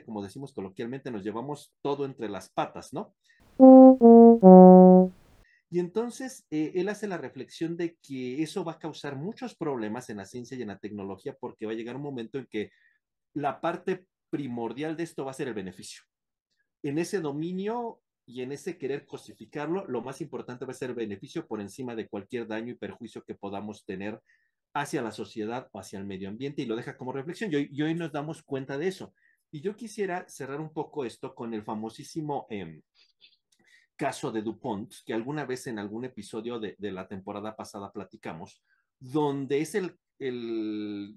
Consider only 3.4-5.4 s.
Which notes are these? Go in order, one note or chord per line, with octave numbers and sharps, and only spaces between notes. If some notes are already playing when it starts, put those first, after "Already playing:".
C4
A#3
F#3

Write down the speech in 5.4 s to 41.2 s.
Y entonces eh, él hace la reflexión de que eso va a causar muchos problemas en la ciencia y en la tecnología porque va a llegar un momento en que la parte primordial de esto va a ser el beneficio. En ese dominio y en ese querer cosificarlo, lo más importante va a ser el beneficio por encima de cualquier daño y perjuicio que podamos tener hacia la sociedad o hacia el medio ambiente y lo deja como reflexión. Y hoy, y hoy nos damos cuenta de eso. Y yo quisiera cerrar un poco esto con el famosísimo eh, caso de DuPont, que alguna vez en algún episodio de, de la temporada pasada platicamos, donde es el, el,